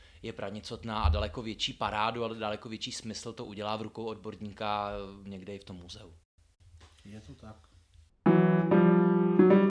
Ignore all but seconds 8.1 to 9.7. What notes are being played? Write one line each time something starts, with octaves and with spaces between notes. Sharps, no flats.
E3 F#3
F3 G3
F#3
G3